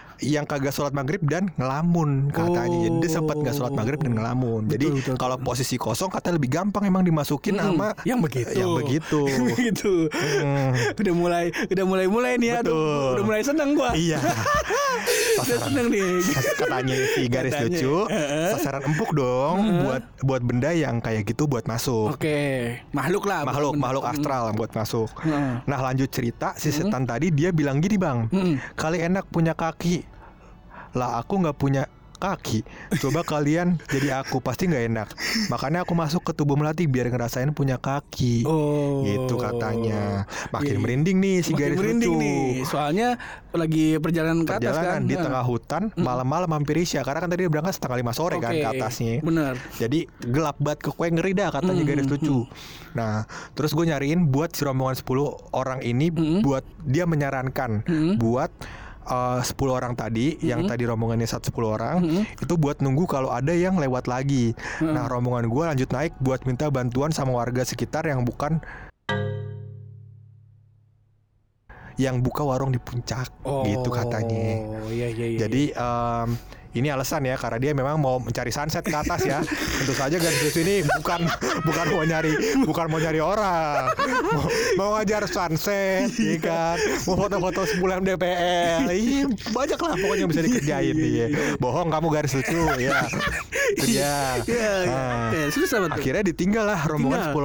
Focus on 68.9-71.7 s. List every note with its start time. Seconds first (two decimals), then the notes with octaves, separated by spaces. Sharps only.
69.09 G#2 C#3 G3 G#4 C5 A#5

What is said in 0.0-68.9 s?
Yang kagak sholat maghrib dan ngelamun katanya. Jadi dia sempat nggak sholat maghrib dan ngelamun. Jadi Oh. Betul, betul, kalau posisi kosong katanya lebih gampang emang dimasukin Mm-mm. sama yang begitu. Yang begitu. begitu. Hmm. udah mulai udah mulai mulai nih ya. Udah mulai seneng gua. iya. udah seneng nih. Katanya si garis Katanya. lucu, sasaran empuk dong buat buat benda yang kayak gitu buat masuk. Oke, makhluk lah. makhluk makhluk astral buat masuk. Heeh. Nah lanjut cerita si setan tadi dia bilang gini bang, Mm. kali enak punya kaki, lah aku nggak punya kaki. Coba kalian jadi aku pasti nggak enak. Makanya aku masuk ke tubuh melati biar ngerasain punya kaki. Oh. Gitu katanya. Makin Iya. merinding nih si Makin garis merinding lucu. nih. Soalnya lagi perjalanan ke atas kan. di tengah hutan malam-malam mampir Isya karena kan tadi dia berangkat setengah lima sore kan Oke, ke atasnya. Bener. Jadi gelap banget ke kue ngeri dah katanya Mm, garis mm, lucu. Nah, terus gue nyariin buat si rombongan 10 orang ini Mm. buat dia menyarankan Mm. buat uh, 10 orang tadi yang tadi rombongannya satu 10 orang Mm. itu buat nunggu kalau ada yang lewat lagi. Nah, rombongan gue lanjut naik buat minta bantuan sama warga sekitar yang bukan